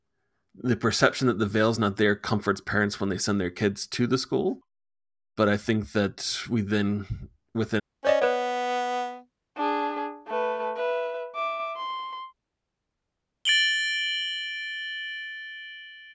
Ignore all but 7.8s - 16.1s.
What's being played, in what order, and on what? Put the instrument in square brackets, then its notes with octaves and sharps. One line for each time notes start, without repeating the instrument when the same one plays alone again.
[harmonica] C#4 [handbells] C5 D5 D#5
[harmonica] B3 [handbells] B4 C#5
[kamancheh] D4 G#4
A3 B4
B4 E5
E5 D6
C6
[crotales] A6 D7 F#7 G7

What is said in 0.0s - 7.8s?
the perception that the veil's not there comforts parents when they send their kids to the school. But I think that we then, within